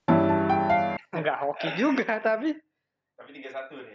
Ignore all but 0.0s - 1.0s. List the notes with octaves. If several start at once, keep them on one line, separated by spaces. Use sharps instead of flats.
G2 E3 G3 C#4 E4 A5
A5
G5
F5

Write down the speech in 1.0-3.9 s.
Nggak hoki juga tapi Tapi 3-1 nih ya.